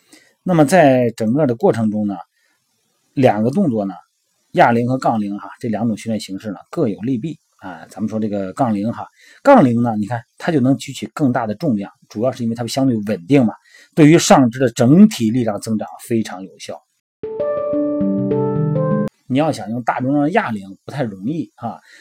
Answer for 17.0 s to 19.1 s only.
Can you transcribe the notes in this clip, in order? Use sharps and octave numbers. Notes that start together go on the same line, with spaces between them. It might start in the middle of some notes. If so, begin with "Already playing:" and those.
A4
D5
C#5
D4
G3
C3
A4
D#3
C5
G#3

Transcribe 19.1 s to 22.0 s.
你要想用大重量的哑铃不太容易啊，